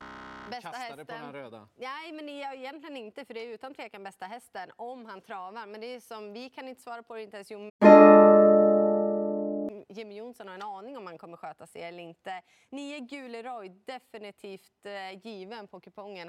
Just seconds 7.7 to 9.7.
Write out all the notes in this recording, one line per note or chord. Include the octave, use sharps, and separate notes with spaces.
G#3 D4 F4 A4 D#5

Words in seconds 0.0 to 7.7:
Bästa Kastade hästen. på den röda? Nej, men jag, egentligen inte, för det är utan tvekan bästa hästen om han travar. Men det är som, vi kan inte svara på det, inte ens